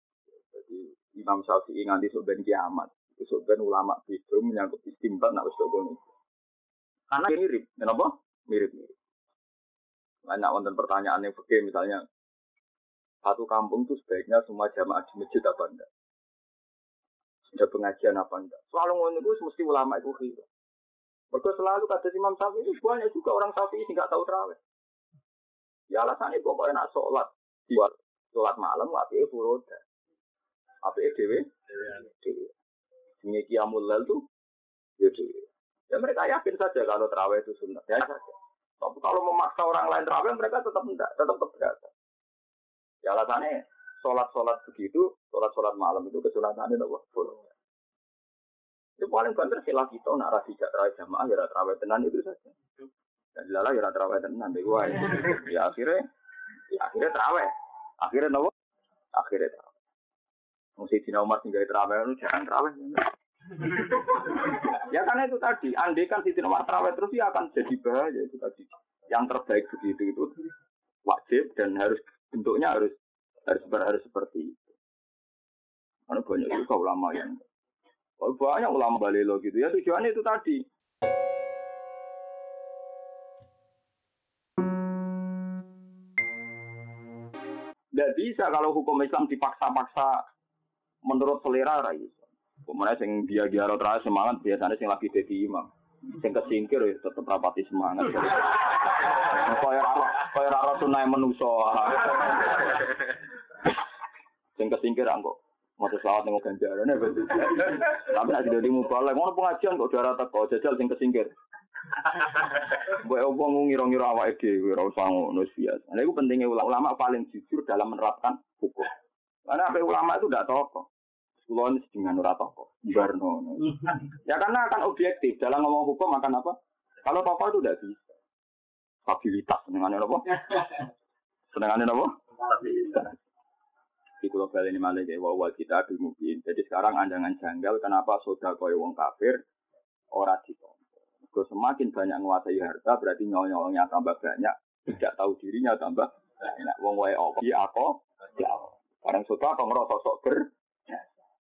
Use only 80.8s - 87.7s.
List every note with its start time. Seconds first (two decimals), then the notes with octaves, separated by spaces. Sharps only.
81.02 C5 C#5 F#5
84.58 F#3
86.18 A#2 C7
87.33 C#4 D#4 G4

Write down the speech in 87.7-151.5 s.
Tidak bisa kalau hukum Islam dipaksa-paksa menurut selera rai. Kemudian sing dia dia terakhir semangat biasanya sing lagi jadi imam. Sing kesingkir ya tetap rapati semangat. Kaya rara kaya rara tunai menuso. Sing kesingkir anggo. Mau selawat nengok ganjaran ya Tapi nanti jadi mubalek, mau pengajian kok darah teko jajal sing kesingkir. Mbok opo ngira-ngira awake dhewe ora usah ngono biasa. Nah, itu pentingnya ulama paling jujur dalam menerapkan hukum. Karena apa ulama itu tidak tokoh. Kulon dengan ora tokoh. Barno. Ya karena akan objektif dalam ngomong hukum akan apa? Kalau tokoh itu tidak bisa. Stabilitas senengannya apa? Senengannya apa? Stabilitas. Di kulo ini malah kayak wawal kita mungkin. Jadi sekarang andangan janggal kenapa sudah kaya wong kafir ora ditompo. Kalau semakin banyak menguasai harta berarti nyolongnya tambah banyak, tidak tahu dirinya tambah banyak. Wong wae apa di aku, ya. Barang sudah apa ngerasa sok ber.